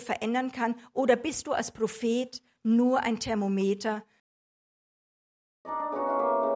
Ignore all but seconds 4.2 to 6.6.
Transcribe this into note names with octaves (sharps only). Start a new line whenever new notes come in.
D4 D#4 D5 D#5
D4
C#3 B3 D#4 F#4
C#4 E4 F4
A#3 G4 B4 E5
C#3 D#4